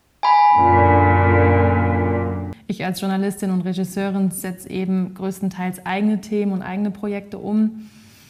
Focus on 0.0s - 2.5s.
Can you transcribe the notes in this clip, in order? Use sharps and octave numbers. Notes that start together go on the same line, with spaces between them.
G#5 B5
F#2 A#2 D3